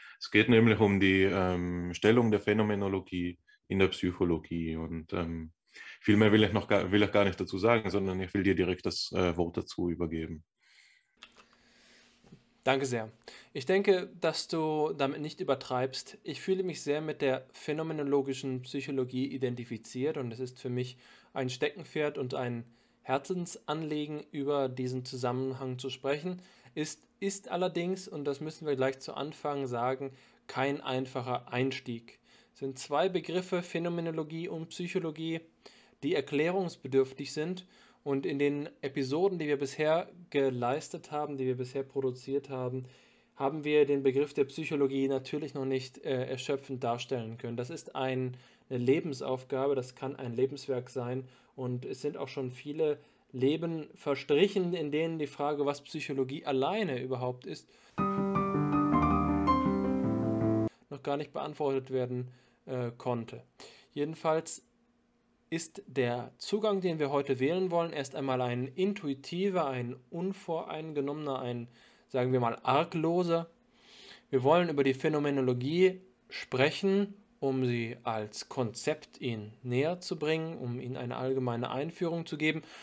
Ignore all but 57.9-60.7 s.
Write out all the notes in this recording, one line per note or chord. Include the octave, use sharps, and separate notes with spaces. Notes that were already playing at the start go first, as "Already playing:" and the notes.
G3 D#6
G3
G3 D6
D3
D4 D#6
D#2 C6
D6
G3 D#6
D4
C4 C6
G3
C4
A2
A2
A2